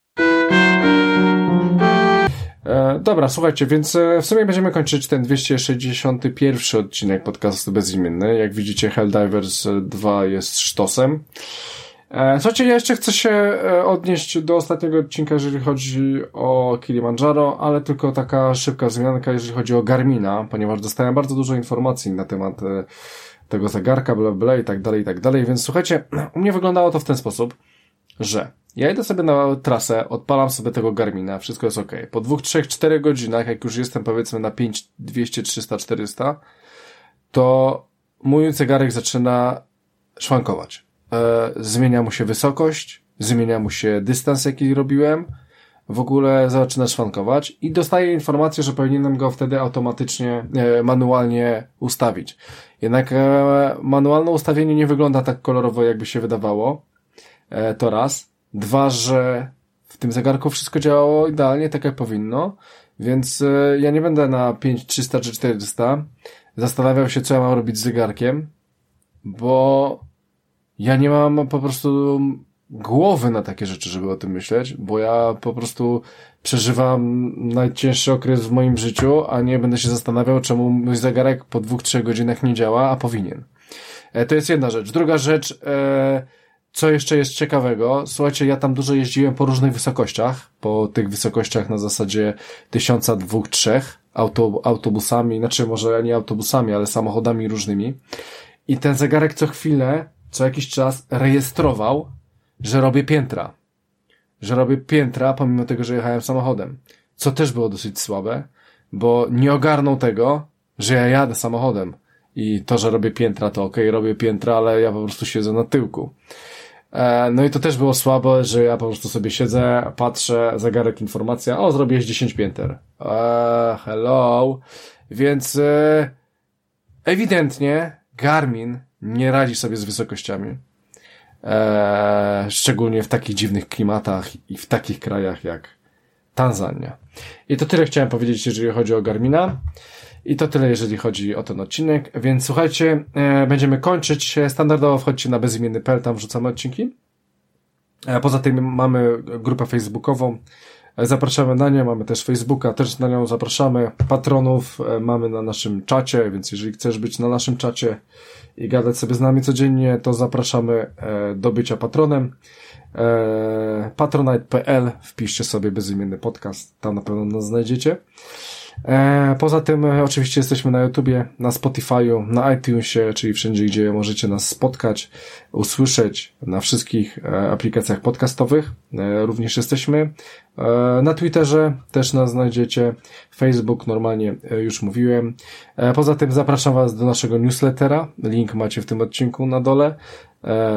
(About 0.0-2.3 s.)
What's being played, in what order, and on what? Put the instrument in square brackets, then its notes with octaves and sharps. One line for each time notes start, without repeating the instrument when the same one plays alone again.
[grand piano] E4 [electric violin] B4
[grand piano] F#3 [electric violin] C5
[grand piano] D4 [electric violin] A#4
[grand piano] F#3
F3
[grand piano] A3 [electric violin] G4